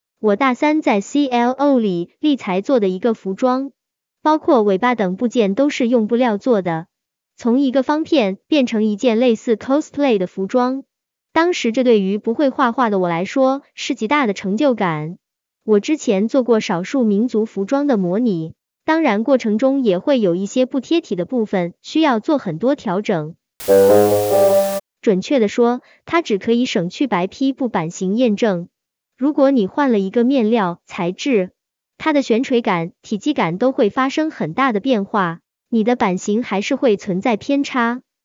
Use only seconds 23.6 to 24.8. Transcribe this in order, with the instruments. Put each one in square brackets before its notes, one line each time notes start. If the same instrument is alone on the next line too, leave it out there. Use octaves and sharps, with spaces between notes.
[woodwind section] G2
G#2
G#2
G3
G3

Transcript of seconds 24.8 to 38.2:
准确的说，它只可以省去白坯布版型验证。如果你换了一个面料材质，它的悬垂感、体积感都会发生很大的变化，你的版型还是会存在偏差，